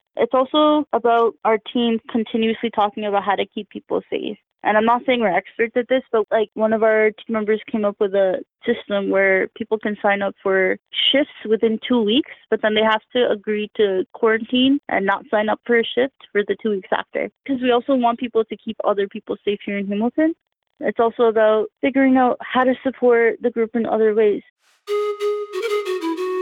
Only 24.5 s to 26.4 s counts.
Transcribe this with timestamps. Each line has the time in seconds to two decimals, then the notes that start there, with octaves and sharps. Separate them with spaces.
24.88 G#4
25.20 G#4
25.53 F#4
25.62 A#4
25.69 G#4
25.85 F#4
26.01 E4
26.17 F#4